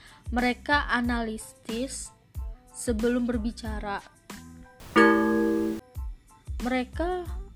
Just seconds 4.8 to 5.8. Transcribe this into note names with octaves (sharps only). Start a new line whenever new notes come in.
A3 E4 G4 A#4 D6 G#6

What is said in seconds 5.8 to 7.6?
Mereka